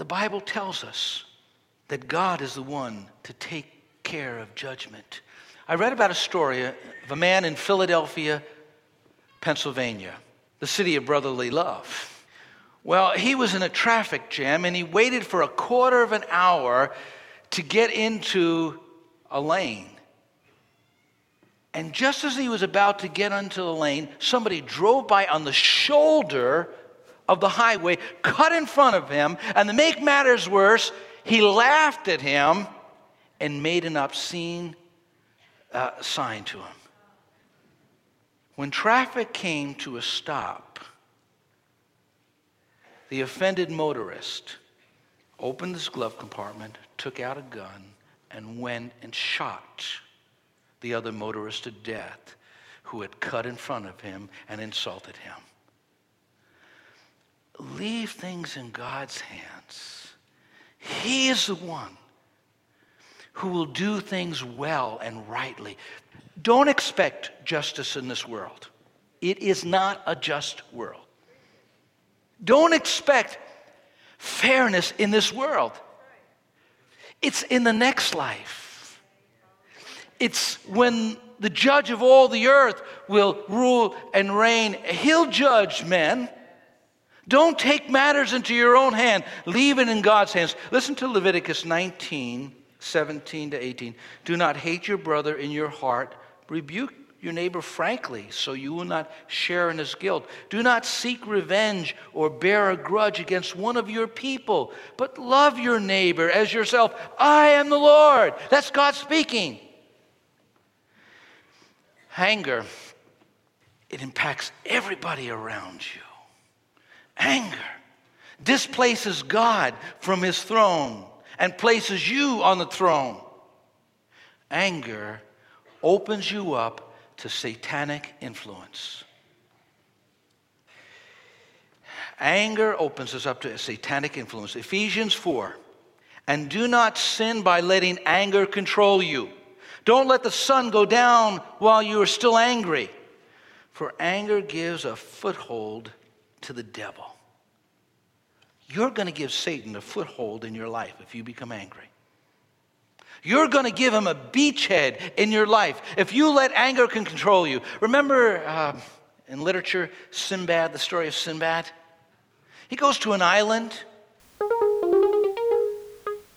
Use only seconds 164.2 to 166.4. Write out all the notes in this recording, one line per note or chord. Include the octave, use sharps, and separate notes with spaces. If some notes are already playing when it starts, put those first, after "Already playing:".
G#4
A#4
G#4
F4
G4
G#4
G#4
G4
A#4
G#4
G#4